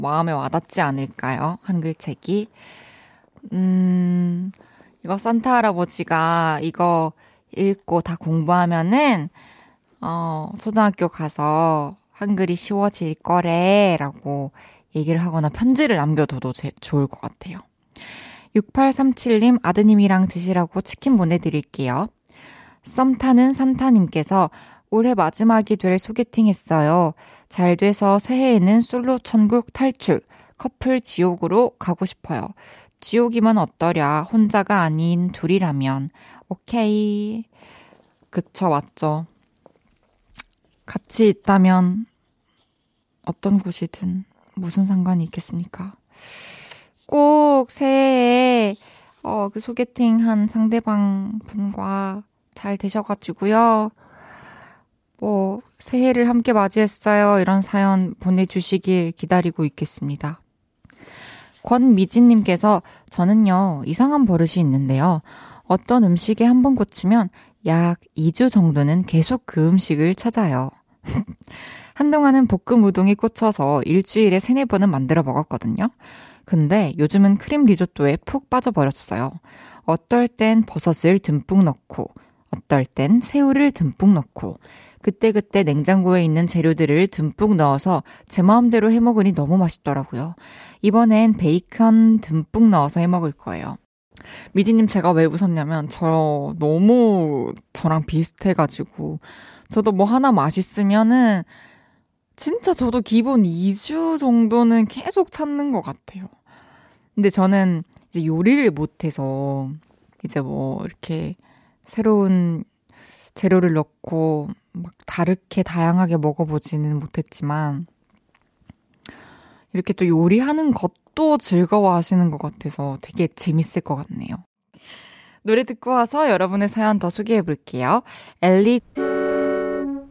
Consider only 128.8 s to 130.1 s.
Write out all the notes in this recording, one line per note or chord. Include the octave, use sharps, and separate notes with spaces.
G3 C#4 F#4 A4 D5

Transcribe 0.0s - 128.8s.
마음에 와닿지 않을까요? 한글책이. 음, 이거 산타 할아버지가 이거 읽고 다 공부하면은, 어, 초등학교 가서 한글이 쉬워질 거래, 라고 얘기를 하거나 편지를 남겨둬도 제, 좋을 것 같아요. 6837님 아드님이랑 드시라고 치킨 보내드릴게요. 썸 타는 산타님께서 올해 마지막이 될 소개팅 했어요. 잘 돼서 새해에는 솔로 천국 탈출, 커플 지옥으로 가고 싶어요. 지옥이면 어떠랴, 혼자가 아닌 둘이라면. 오케이. 그쵸, 맞죠. 같이 있다면 어떤 곳이든 무슨 상관이 있겠습니까? 꼭 새해에 어, 그 소개팅 한 상대방 분과 잘 되셔가지고요. 뭐, 새해를 함께 맞이했어요. 이런 사연 보내주시길 기다리고 있겠습니다. 권미진님께서 저는요, 이상한 버릇이 있는데요. 어떤 음식에 한번 꽂히면 약 2주 정도는 계속 그 음식을 찾아요. 한동안은 볶음 우동이 꽂혀서 일주일에 세네 번은 만들어 먹었거든요. 근데 요즘은 크림 리조또에 푹 빠져버렸어요. 어떨 땐 버섯을 듬뿍 넣고, 어떨 땐 새우를 듬뿍 넣고, 그때그때 냉장고에 있는 재료들을 듬뿍 넣어서 제 마음대로 해 먹으니 너무 맛있더라고요. 이번엔 베이컨 듬뿍 넣어서 해 먹을 거예요. 미지님 제가 왜 웃었냐면 저 너무 저랑 비슷해가지고 저도 뭐 하나 맛있으면은 진짜 저도 기본 2주 정도는 계속 찾는 것 같아요. 근데 저는 이제 요리를 못해서 이제 뭐 이렇게 새로운 재료를 넣고 막 다르게 다양하게 먹어보지는 못했지만 이렇게 또 요리하는 것도 즐거워하시는 것 같아서 되게 재밌을 것 같네요. 노래 듣고 와서 여러분의 사연 더 소개해 볼게요. 엘리